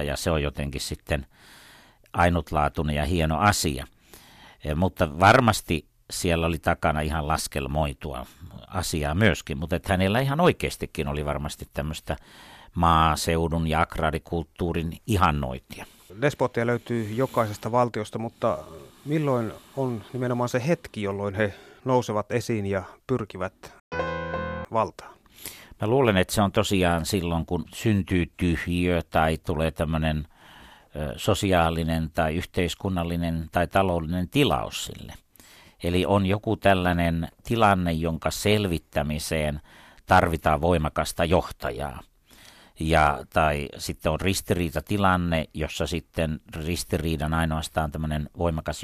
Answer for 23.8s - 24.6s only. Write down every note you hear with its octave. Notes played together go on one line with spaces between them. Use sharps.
E2 B4
C5
B4
E1 C5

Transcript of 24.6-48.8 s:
valtaan? Mä luulen, että se on tosiaan silloin, kun syntyy tyhjiö tai tulee tämmöinen sosiaalinen tai yhteiskunnallinen tai taloudellinen tilaus sille. Eli on joku tällainen tilanne, jonka selvittämiseen tarvitaan voimakasta johtajaa ja, tai sitten on ristiriitatilanne, jossa sitten ristiriidan ainoastaan tämmöinen voimakas